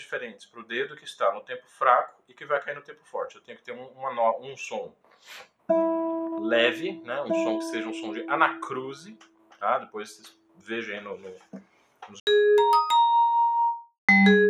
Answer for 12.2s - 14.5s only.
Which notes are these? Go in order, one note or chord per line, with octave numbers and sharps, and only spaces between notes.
G#4
A#5
D#6
A#5
G3
G#4